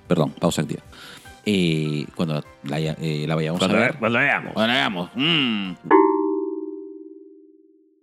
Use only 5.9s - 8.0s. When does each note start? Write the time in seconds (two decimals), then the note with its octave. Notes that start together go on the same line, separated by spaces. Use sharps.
5.91 D#4 E4 F#4 G4